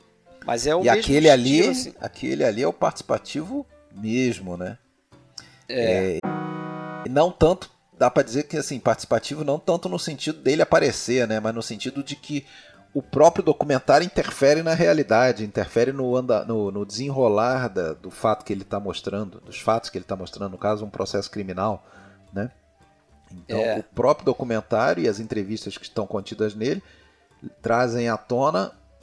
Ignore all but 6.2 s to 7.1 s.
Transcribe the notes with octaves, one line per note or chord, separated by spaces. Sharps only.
D#3 F#3 F#4 B4 D#5 F#5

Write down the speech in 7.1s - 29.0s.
é não tanto, dá para dizer que assim, participativo não tanto no sentido dele aparecer, né, mas no sentido de que o próprio documentário interfere na realidade, interfere no, anda, no, no desenrolar da, do fato que ele está mostrando, dos fatos que ele está mostrando, no caso, um processo criminal, né? Então, é. o próprio documentário e as entrevistas que estão contidas nele trazem à tona